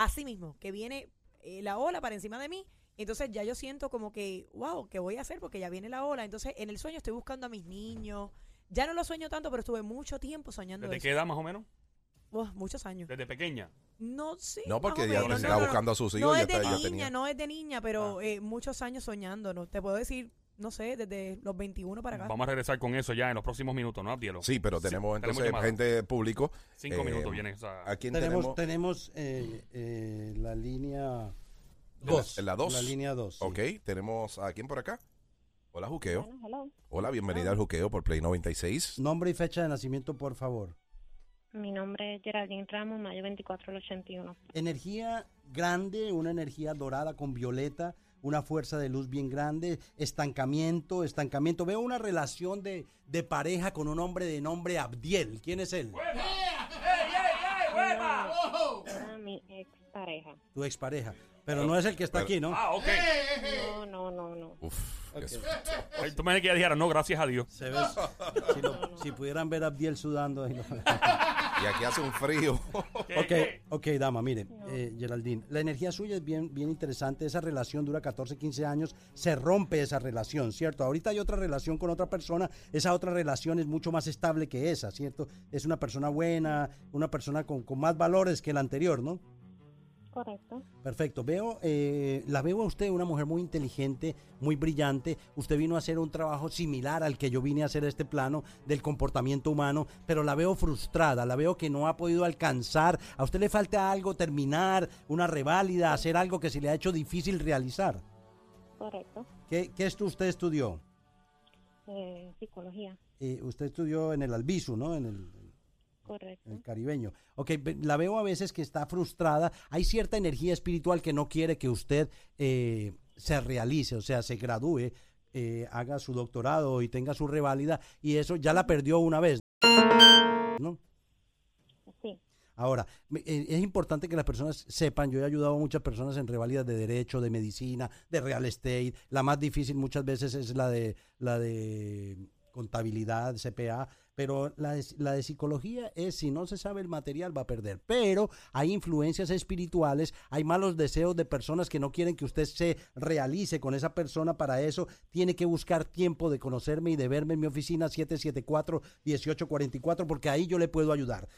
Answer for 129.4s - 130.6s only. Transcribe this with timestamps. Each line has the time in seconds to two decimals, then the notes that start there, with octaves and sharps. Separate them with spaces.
129.62 A#3 F6
129.77 A3
129.91 A#3
130.00 G6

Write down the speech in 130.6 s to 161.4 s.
¿no? Sí. Ahora, eh, es importante que las personas sepan, yo he ayudado a muchas personas en reválidas de derecho, de medicina, de real estate. La más difícil muchas veces es la de la de contabilidad, CPA, pero la de, la de psicología es si no se sabe el material va a perder. Pero hay influencias espirituales, hay malos deseos de personas que no quieren que usted se realice con esa persona. Para eso tiene que buscar tiempo de conocerme y de verme en mi oficina 774-1844 porque ahí yo le puedo ayudar.